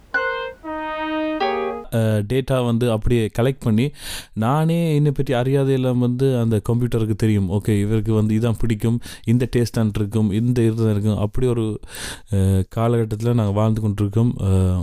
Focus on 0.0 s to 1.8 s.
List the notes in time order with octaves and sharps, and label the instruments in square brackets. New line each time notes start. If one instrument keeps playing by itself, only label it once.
[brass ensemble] A#4 C5 [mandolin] F#6
[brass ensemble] D#4
[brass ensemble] A#3 G#4 [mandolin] G4 C#5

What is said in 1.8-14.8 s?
டேட்டா வந்து அப்படியே கலெக்ட் பண்ணி நானே என்னை பற்றி அறியாதையெல்லாம் வந்து அந்த கம்ப்யூட்டருக்கு தெரியும். ஓகே இவருக்கு வந்து இதான் பிடிக்கும். இந்த டேஸ்டான் இருக்கும். இந்த இதுதான் இருக்கும். அப்படி ஒரு காலகட்டத்தில் நாங்கள் வாழ்ந்து கொண்டிருக்கோம்.